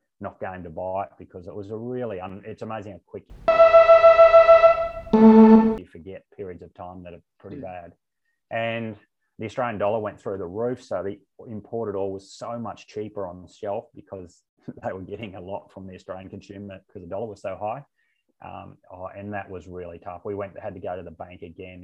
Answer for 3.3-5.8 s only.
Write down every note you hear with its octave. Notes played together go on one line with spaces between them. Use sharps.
E5
A3